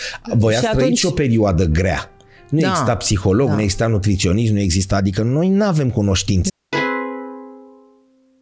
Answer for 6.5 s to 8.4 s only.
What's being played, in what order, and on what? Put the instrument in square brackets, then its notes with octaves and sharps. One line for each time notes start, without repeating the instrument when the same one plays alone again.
[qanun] C4 G#4 B4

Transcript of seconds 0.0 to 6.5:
voi Și ați trăit atunci- și o perioadă grea. Nu Da. exista psiholog, Da. nu exista nutriționism, nu exista, adică noi nu avem cunoștințe.